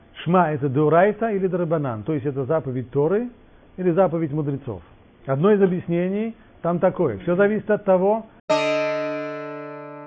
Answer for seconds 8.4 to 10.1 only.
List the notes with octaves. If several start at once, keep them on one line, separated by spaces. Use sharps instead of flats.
D3 D4 D#5